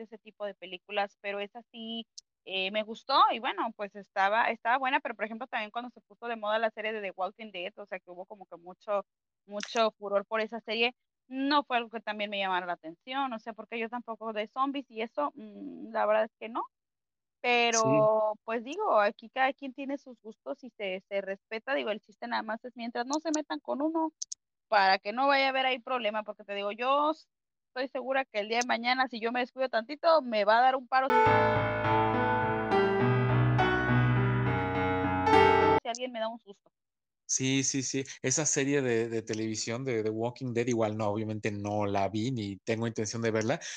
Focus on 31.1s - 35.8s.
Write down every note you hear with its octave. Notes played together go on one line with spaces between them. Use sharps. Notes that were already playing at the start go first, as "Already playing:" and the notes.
Already playing: B3 A4
A1
A1
A2
B3
A2
G3 G4
B2
B1
B1 F#4
B2
G3
F#2
F#2
F#2
A4
F#2 G4
D#3 A4